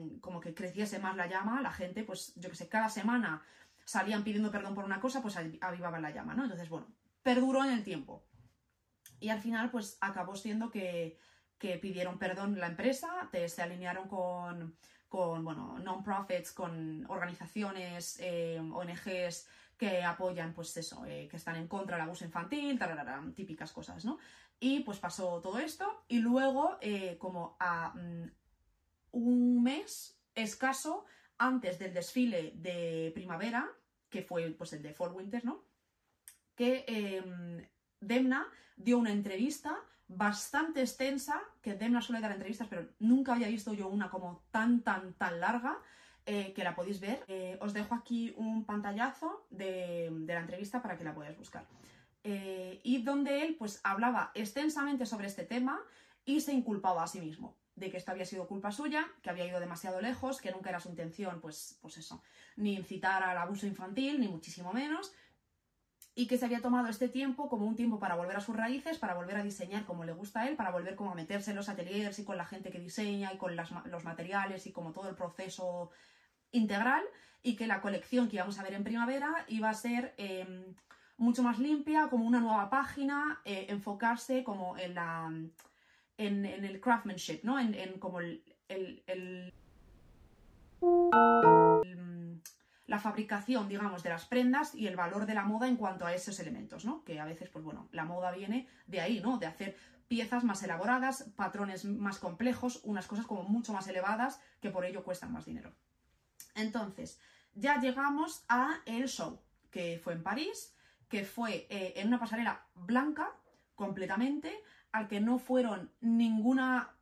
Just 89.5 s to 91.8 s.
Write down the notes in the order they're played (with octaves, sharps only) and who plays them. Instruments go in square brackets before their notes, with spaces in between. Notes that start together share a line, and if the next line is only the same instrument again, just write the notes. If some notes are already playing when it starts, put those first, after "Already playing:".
[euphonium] F4
[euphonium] A#3 [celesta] F5 A5 [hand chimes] E6 F#6
[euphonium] E3 [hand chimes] A4 [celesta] A#5 E6 F6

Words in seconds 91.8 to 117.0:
la fabricación, digamos, de las prendas y el valor de la moda en cuanto a esos elementos, ¿no? Que a veces, pues bueno, la moda viene de ahí, ¿no? De hacer piezas más elaboradas, patrones más complejos, unas cosas como mucho más elevadas que por ello cuestan más dinero. Entonces, ya llegamos a el show, que fue en París, que fue eh, en una pasarela blanca completamente, al que no fueron ninguna